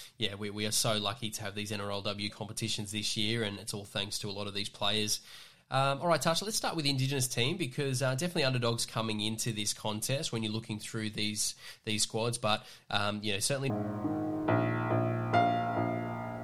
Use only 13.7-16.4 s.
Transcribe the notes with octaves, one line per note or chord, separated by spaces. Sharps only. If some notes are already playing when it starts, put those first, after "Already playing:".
Already playing: A#1 G#2
D#3
A#1
A#1
A#1 F5
A#1